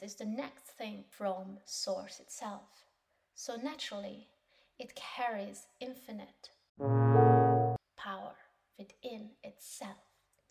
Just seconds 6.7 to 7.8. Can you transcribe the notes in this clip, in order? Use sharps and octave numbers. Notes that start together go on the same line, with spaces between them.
A#2 C#3
A4 A#4 F#5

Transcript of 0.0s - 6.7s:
is the next thing from Source itself. So naturally, it carries infinite